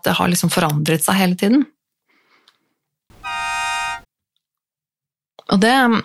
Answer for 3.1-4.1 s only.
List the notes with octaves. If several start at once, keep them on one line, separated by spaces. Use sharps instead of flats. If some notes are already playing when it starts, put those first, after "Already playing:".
F5 G5 A#5 D#6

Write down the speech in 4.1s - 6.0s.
Og det,